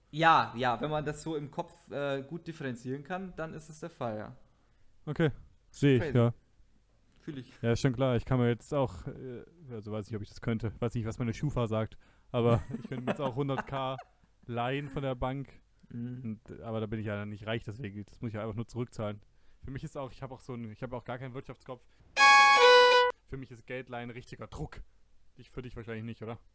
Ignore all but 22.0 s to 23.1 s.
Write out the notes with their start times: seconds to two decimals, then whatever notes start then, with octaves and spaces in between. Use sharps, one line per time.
22.17 G#5 C#6
22.59 B4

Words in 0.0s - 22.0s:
Ja, ja, wenn man das so im Kopf äh, gut differenzieren kann, dann ist es der Fall, ja. Okay, sehe ich, ja. Fühle ich. Ja, ist schon klar. Ich kann mir jetzt auch, äh, also weiß nicht, ob ich das könnte. Weiß nicht, was meine Schufa sagt. Aber ich könnte mir jetzt auch 100k leihen von der Bank. Mhm. Und, aber da bin ich ja nicht reich, deswegen. Das muss ich ja einfach nur zurückzahlen. Für mich ist auch, ich habe auch so ein, ich habe auch gar keinen Wirtschaftskopf.